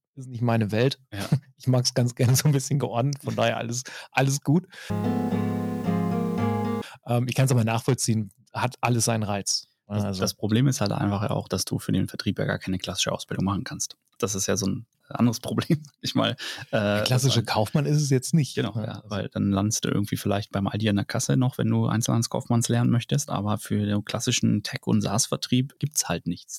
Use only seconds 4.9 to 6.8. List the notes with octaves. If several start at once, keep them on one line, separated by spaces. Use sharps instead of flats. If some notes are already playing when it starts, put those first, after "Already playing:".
Already playing: G#2 F3 G#3
A3 B3
G#2 F3 G#3 A3 B3
G#2 F3 G#3 A#3 C4
A#3
G#2 F3 G#3 A#3
A#3